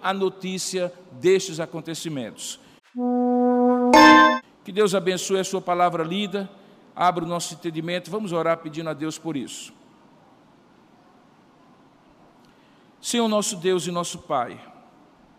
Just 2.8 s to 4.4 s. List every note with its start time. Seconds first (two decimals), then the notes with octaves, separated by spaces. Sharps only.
2.95 B3
3.93 D#4 C5 A5 A6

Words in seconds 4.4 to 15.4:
Que Deus abençoe a sua palavra lida, abra o nosso entendimento, vamos orar pedindo a Deus por isso. Senhor nosso Deus e nosso Pai,